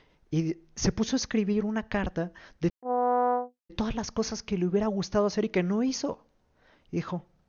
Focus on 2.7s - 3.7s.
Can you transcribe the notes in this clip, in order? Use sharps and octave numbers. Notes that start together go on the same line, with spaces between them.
B3